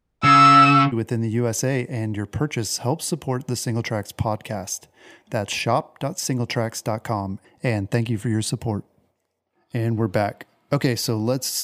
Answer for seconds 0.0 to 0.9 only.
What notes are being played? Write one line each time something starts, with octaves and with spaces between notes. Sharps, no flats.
C#3 E6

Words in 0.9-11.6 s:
within the USA, and your purchase helps support the Singletracks podcast. That's shop.singletracks.com, and thank you for your support. And we're back. Okay, so let's